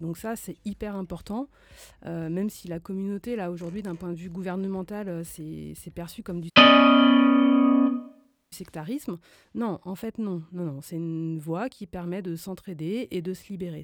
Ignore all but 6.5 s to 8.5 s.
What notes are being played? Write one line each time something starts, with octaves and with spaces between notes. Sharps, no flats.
B3 C#4 D5 D#5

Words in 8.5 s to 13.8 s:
sectarisme. Non, en fait, non. Non, non. C'est une voie qui permet de s'entraider et de se libérer.